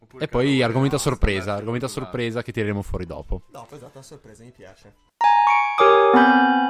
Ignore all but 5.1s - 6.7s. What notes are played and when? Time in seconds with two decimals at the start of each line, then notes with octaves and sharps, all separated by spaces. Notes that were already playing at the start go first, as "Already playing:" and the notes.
5.21 G#5 A#5
5.47 C#6 C#7 D7
5.78 G4 A#4 C#5 G#5 D6 D#6
6.14 B3 C4 G#5 B5 G6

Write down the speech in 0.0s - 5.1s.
E poi argomento a sorpresa, argomento a sorpresa che tireremo fuori dopo. No, poi esatto, una sorpresa, mi piace.